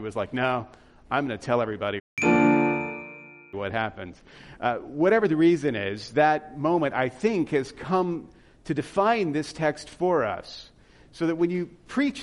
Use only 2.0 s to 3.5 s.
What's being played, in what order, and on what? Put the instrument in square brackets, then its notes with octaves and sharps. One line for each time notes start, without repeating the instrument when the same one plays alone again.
[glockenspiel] D7
[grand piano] D3 F3 A#3 D4 F4 [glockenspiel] D#7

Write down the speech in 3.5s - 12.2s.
what happened. Uh, whatever the reason is, that moment, I think, has come to define this text for us so that when you preach